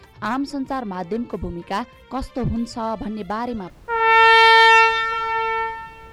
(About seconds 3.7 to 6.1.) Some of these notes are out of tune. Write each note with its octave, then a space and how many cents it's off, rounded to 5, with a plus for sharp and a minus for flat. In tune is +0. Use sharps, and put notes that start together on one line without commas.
A4 +45
A4 +35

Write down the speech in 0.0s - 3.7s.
आम सञ्चार माध्यमको भूमिका कस्तो हुन्छ भन्ने बारेमा